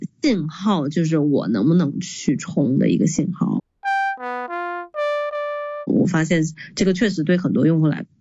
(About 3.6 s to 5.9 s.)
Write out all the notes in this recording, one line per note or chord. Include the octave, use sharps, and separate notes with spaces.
G5
B3
F4
D5
D5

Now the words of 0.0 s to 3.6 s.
信号，就是我能不能去冲的一个信号。